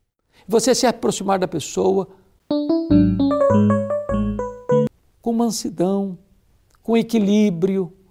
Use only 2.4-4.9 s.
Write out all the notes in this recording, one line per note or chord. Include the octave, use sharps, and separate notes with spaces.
D4
E4
G#1 G#2 F#3 D4
C#4
D5
C#5
G#2 G#3 B4
C#5
D5
A1 A2 G#3 C#5
B4
D3 A3 B4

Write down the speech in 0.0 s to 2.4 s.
Você se aproximar da pessoa